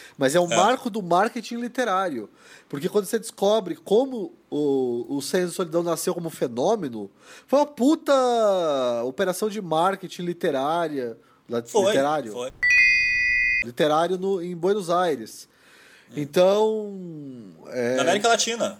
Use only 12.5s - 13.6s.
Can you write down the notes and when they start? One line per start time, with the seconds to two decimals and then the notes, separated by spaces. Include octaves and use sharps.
12.63 B6
12.70 D#7
12.78 C7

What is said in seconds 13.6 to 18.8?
literário no, em Buenos Aires. Então. É, na América Latina.